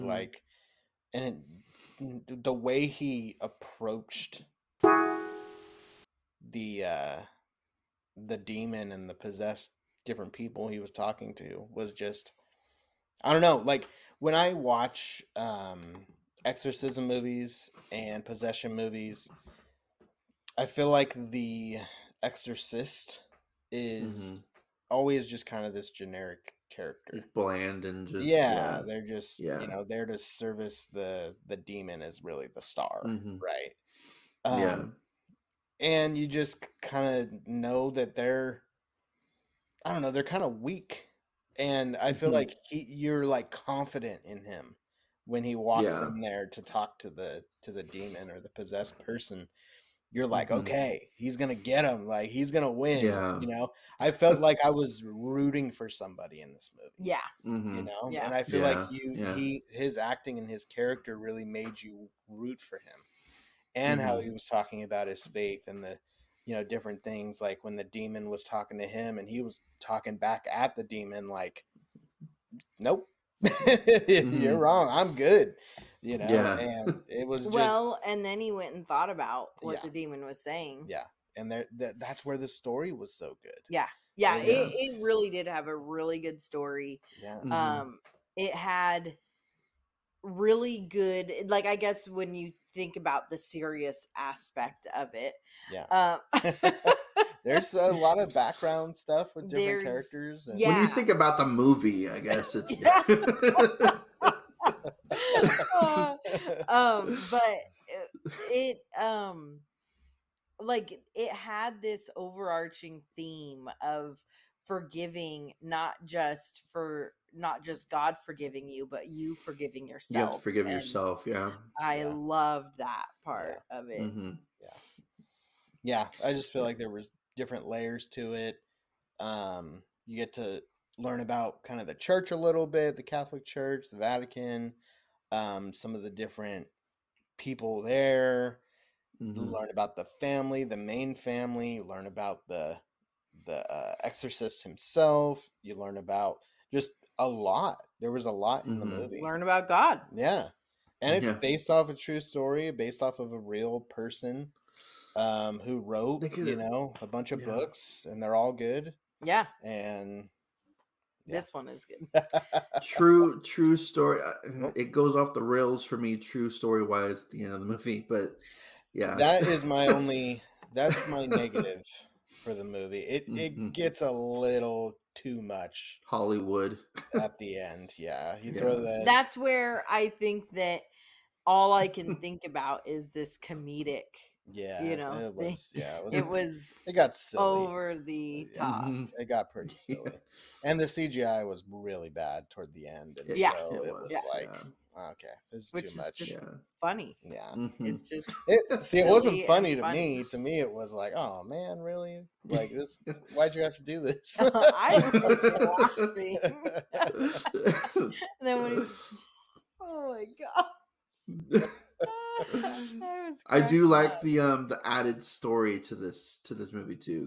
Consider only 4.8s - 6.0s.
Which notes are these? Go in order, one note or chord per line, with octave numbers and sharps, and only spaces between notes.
E4 F#4 G#4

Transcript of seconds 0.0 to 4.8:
Like, and it, the way he approached